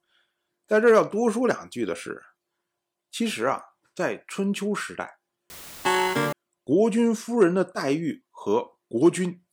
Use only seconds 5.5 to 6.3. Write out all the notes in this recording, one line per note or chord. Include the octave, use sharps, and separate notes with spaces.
F#3 A5
D3 A#3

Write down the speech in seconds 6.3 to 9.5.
国君夫人的待遇和国君。